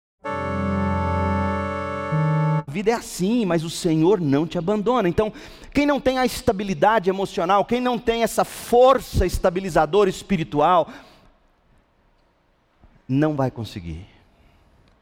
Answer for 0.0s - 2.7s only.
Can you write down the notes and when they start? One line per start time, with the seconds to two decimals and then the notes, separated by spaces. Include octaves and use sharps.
0.25 F2 C3 G3 D4 A4 C#5
2.12 D#3